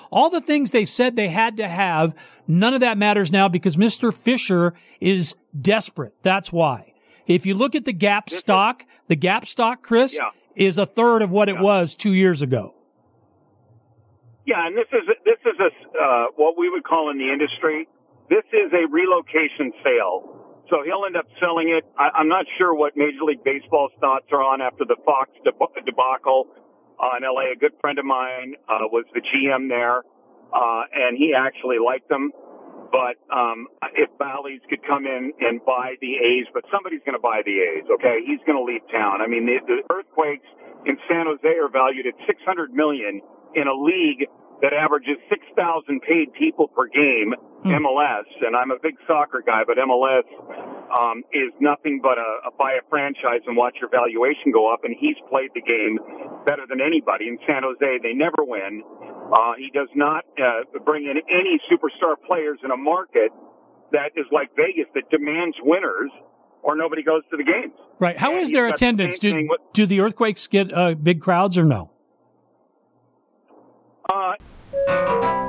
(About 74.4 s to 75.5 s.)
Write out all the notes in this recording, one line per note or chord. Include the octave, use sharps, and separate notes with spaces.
C#5
F3 F#3 F#4
G3 A#4 C#6
C3 E4 G5